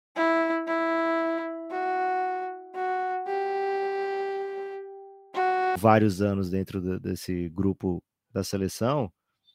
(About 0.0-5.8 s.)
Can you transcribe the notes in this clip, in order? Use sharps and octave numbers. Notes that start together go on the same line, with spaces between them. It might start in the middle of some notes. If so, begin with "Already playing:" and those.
E4
E4
F#4
F#4
G4
F#4